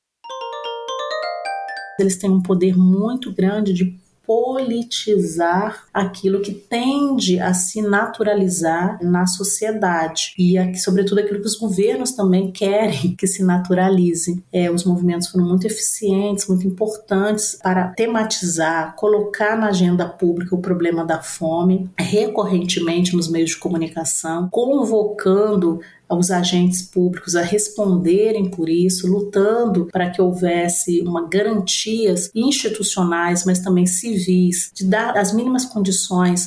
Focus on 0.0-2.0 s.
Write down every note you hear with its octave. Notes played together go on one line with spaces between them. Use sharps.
A#5
C5 C6
A#4 A#5
D5 D6
A#4 A#5
C5 C6
D5 D6
D#5 D#6
F5 F6
G5 G6
A6
G6